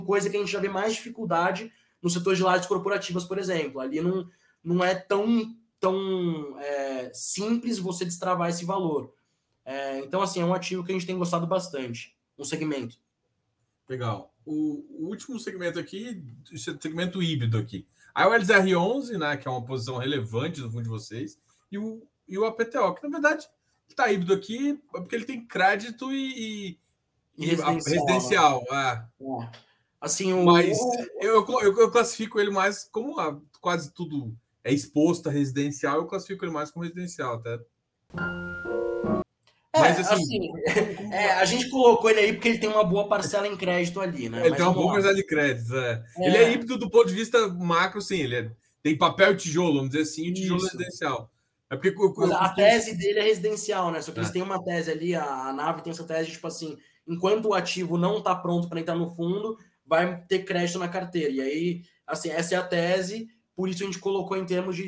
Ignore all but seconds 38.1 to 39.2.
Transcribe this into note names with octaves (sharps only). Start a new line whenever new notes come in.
F2 F6
F4 A#4 B4 C#5
B1 F4 F#4 D#5 C#6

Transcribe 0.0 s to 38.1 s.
coisa que a gente já vê mais dificuldade no setor de lajes corporativas, por exemplo. Ali não, não é tão, tão é, simples você destravar esse valor. É, então, assim, é um ativo que a gente tem gostado bastante, um segmento. Legal. O, último segmento aqui, segmento híbrido aqui. O LZR11, né, que é uma posição relevante no fundo de vocês, e o e o APTO, que na verdade está híbrido aqui porque ele tem crédito e, e, e residencial. residencial é. É. Assim, o... Mas eu, eu, eu, classifico ele mais como ah, quase tudo é exposto a residencial, eu classifico ele mais como residencial, até.